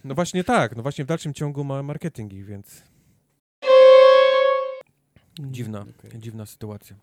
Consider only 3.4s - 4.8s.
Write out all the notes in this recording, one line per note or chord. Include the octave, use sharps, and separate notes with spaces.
C5 C#5